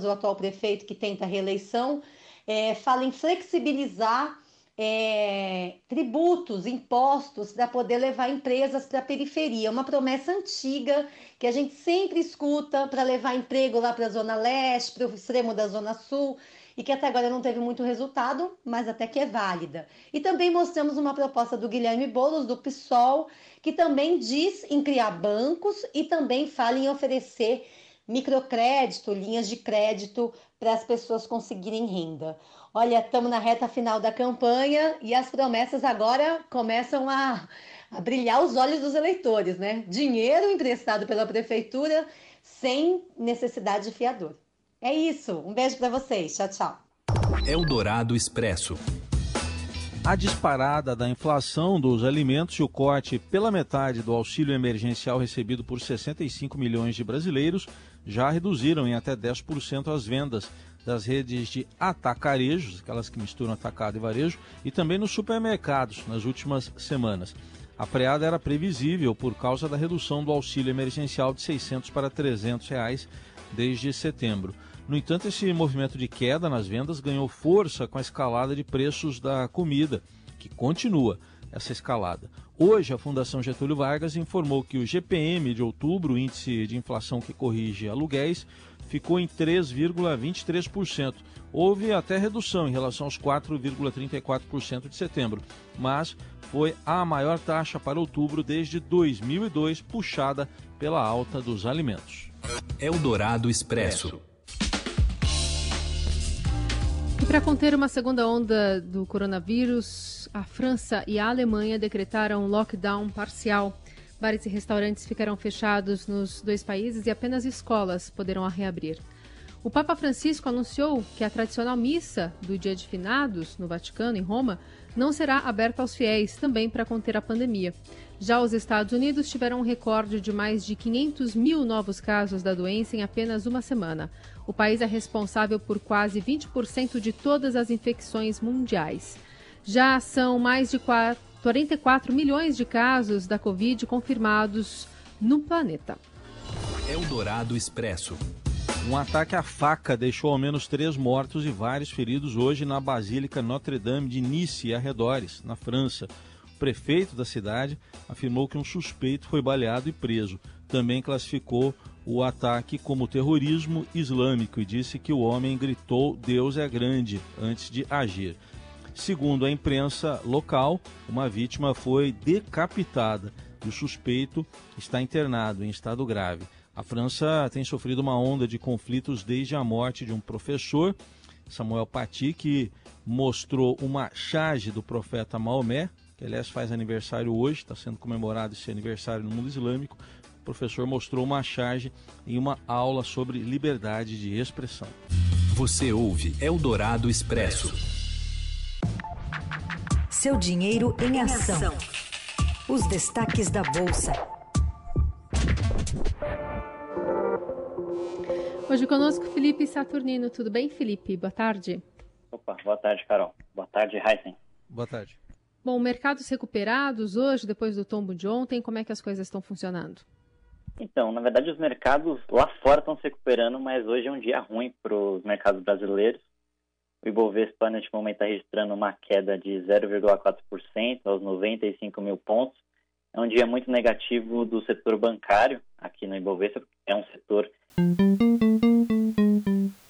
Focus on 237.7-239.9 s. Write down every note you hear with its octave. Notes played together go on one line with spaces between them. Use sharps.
F3
G3
A#3
A3
A#3
A3
G#3
G3